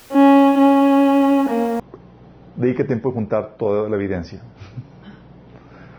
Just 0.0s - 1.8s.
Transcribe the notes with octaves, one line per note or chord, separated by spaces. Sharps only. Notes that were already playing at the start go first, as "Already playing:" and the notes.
C#4
C#4
A#3